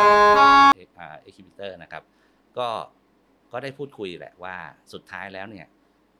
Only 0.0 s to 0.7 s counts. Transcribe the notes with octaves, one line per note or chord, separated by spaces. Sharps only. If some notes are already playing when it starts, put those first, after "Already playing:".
Already playing: G#3
C#4